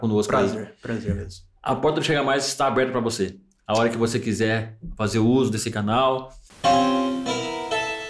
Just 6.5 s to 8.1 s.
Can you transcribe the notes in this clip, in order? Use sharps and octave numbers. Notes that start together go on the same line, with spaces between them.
C4 C#4 F4 G4 C#5
B3 E4 A#4
A4 E5